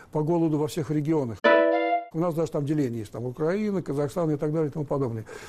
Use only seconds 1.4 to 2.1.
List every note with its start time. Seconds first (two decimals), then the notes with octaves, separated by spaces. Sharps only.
1.44 E4 B4 D5 E5
1.72 F5